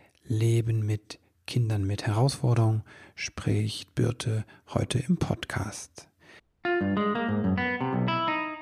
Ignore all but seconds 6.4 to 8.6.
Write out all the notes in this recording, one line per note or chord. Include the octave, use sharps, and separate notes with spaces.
F4
G2
G#3
A#3
G#2
F#2
B3
C3
B1
E4
D#4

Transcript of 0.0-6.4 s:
Leben mit Kindern mit Herausforderungen spricht Birte heute im Podcast.